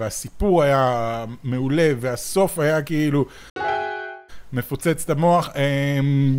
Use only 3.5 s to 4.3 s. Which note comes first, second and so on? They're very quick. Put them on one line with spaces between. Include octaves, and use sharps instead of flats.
F#4 G#4 E5 G5 G#5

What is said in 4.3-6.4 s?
מפוצץ את המוח. אה,